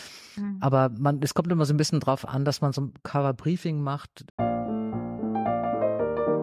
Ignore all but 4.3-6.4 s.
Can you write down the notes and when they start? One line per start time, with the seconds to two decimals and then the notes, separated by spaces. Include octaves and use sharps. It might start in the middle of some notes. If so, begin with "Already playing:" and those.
4.39 A#1 D5 F5
4.66 A2 A3
4.92 A#1
5.19 A2 A3
5.35 G5
5.45 A#1 D5 F5
5.63 D5 F5
5.73 A2 A3
5.81 C5 D#5
5.99 D#2 A#4 D5
6.17 A#4 D5
6.26 D#3 G3 A#3